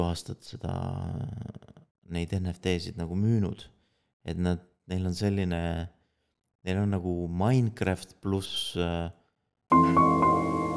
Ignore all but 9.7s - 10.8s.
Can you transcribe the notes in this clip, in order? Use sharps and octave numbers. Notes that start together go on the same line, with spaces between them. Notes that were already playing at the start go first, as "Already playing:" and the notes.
F2 E3 C6
C#6
C6